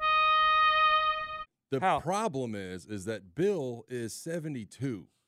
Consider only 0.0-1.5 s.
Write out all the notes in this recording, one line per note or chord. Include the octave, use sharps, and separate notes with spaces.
D#5